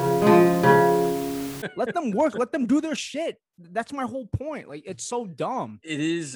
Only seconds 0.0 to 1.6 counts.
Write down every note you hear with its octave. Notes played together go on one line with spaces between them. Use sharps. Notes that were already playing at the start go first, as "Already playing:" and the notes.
Already playing: C#3 F3
F3 G#3
C#3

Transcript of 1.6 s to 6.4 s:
let them work. Let them do their shit. That's my whole point. Like, it's so dumb. It is.